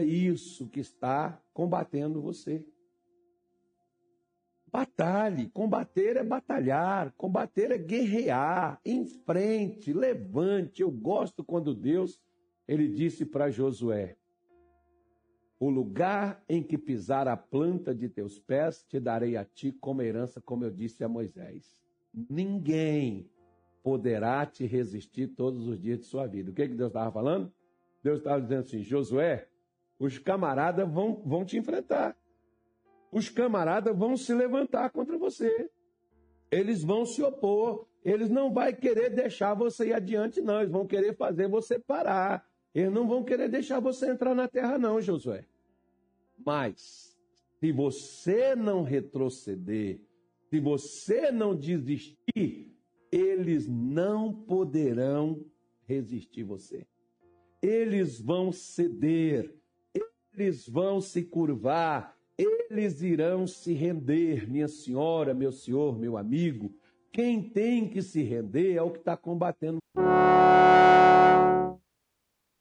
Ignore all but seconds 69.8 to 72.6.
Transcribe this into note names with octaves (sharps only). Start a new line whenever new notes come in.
D2 F#3 F#4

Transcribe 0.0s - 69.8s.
isso que está combatendo você. Batalhe, combater é batalhar, combater é guerrear, em frente, levante. Eu gosto quando Deus ele disse para Josué: O lugar em que pisar a planta de teus pés te darei a ti como herança, como eu disse a Moisés. Ninguém poderá te resistir todos os dias de sua vida. O que, que Deus estava falando? Deus estava dizendo assim: Josué, os camaradas vão, vão te enfrentar. Os camaradas vão se levantar contra você. Eles vão se opor. Eles não vão querer deixar você ir adiante, não. Eles vão querer fazer você parar. Eles não vão querer deixar você entrar na terra, não, Josué. Mas, se você não retroceder, se você não desistir, eles não poderão resistir você. Eles vão ceder, eles vão se curvar, eles irão se render, minha senhora, meu senhor, meu amigo. Quem tem que se render é o que está combatendo